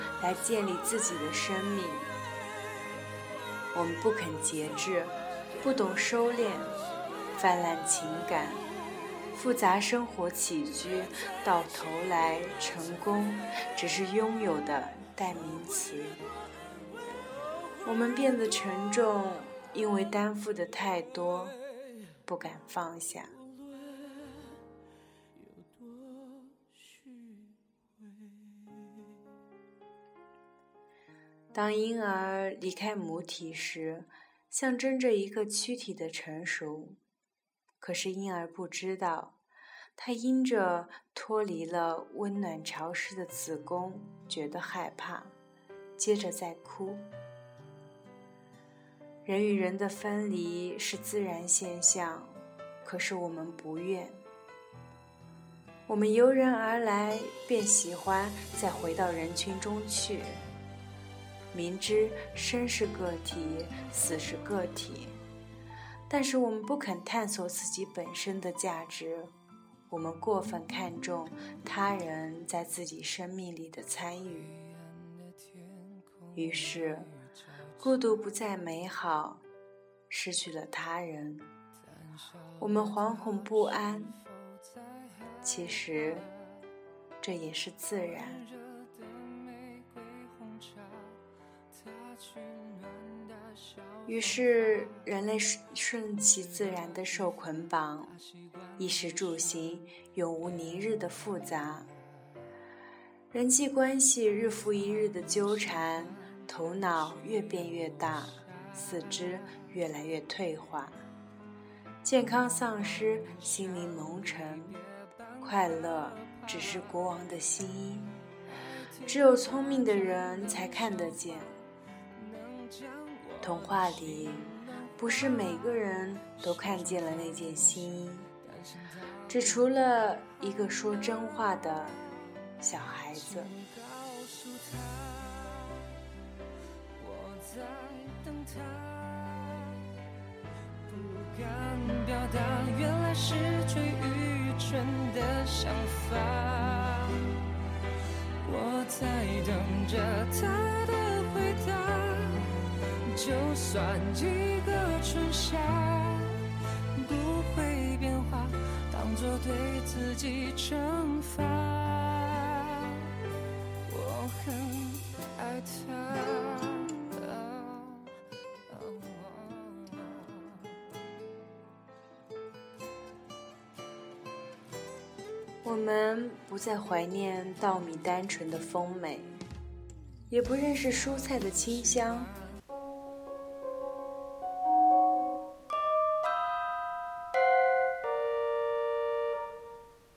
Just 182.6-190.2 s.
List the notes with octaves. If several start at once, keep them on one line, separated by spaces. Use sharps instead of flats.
C#4
G#5
C#5
C5
C#4
C#6
F#5
D#4
C#5
C4
D#5 D6
F5 B5 D#6 E6 G6
C5 F5 F#5 F#6 B6 C7
A#4 D5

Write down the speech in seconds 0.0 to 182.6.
来建立自己的生命。我们不肯节制，不懂收敛，泛滥情感。复杂生活起居，到头来成功只是拥有的代名词。我们变得沉重，因为担负的太多，不敢放下。当婴儿离开母体时，象征着一个躯体的成熟。可是婴儿不知道，他因着脱离了温暖潮湿的子宫，觉得害怕，接着再哭。人与人的分离是自然现象，可是我们不愿。我们由人而来，便喜欢再回到人群中去。明知生是个体，死是个体。但是我们不肯探索自己本身的价值，我们过分看重他人在自己生命里的参与，于是孤独不再美好，失去了他人，我们惶恐不安。其实这也是自然。于是，人类顺其自然的受捆绑，衣食住行永无宁日的复杂，人际关系日复一日的纠缠，头脑越变越大，四肢越来越退化，健康丧失，心灵蒙尘，快乐只是国王的新衣，只有聪明的人才看得见。童话里，不是每个人都看见了那件新衣，只除了一个说真话的小孩子。不敢表达，原来是最愚蠢的想法。我在等着他的回答。就算几个春夏不会变化，当作对自己惩罚。我很爱他。我们不再怀念稻米单纯的丰美。也不认识蔬菜的清香。